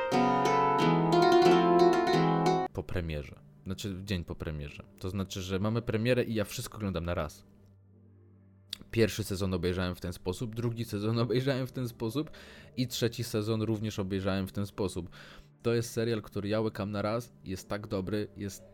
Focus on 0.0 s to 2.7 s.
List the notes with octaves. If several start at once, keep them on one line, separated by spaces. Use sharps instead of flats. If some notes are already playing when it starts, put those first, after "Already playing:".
Already playing: A#4 C5 D#5
C#3 F#3 B3
A4 B4
E3 G#3 B3 D#4
F4
F#4
F4
F3 A3 C4 E4 F#4
F4
F#4
F4
F#4
E3 G#3 C4
F#4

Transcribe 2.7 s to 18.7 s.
po premierze. Znaczy w dzień po premierze. To znaczy, że mamy premierę i ja wszystko oglądam na raz. Pierwszy sezon obejrzałem w ten sposób, drugi sezon obejrzałem w ten sposób i trzeci sezon również obejrzałem w ten sposób. To jest serial, który ja łykam na raz, jest tak dobry, jest...